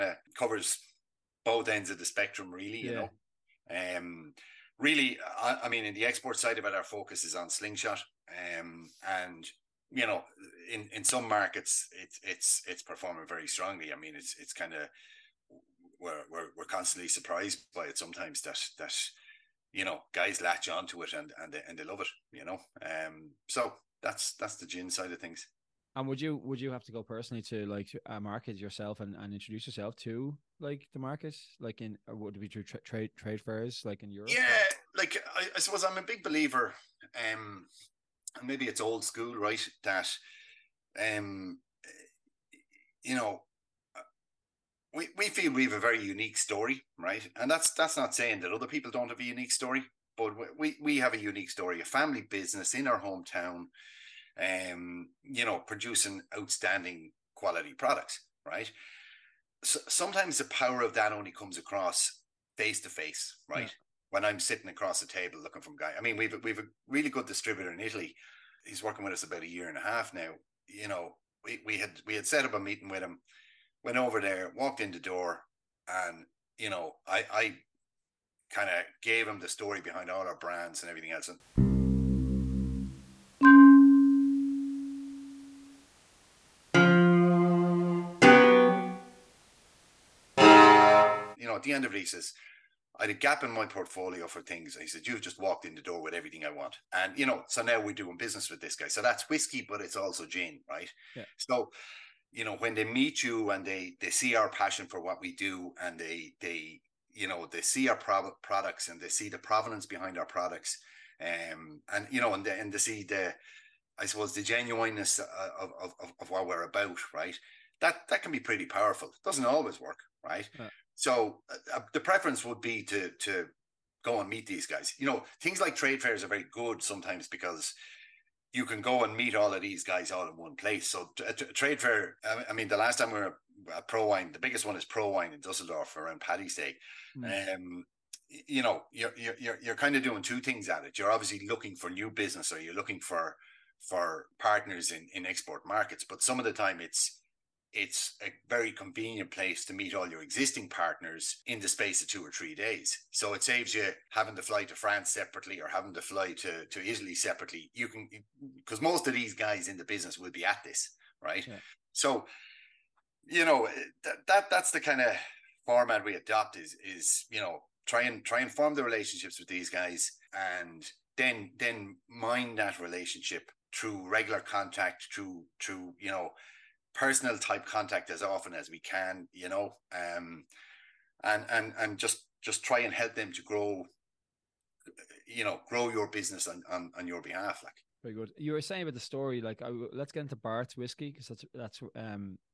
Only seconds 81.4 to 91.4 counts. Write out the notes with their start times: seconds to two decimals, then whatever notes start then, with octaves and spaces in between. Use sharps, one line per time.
81.58 C2
83.41 C#4 C6 G6
86.74 F3
88.22 F#3 B3 G4
90.38 G#2 C3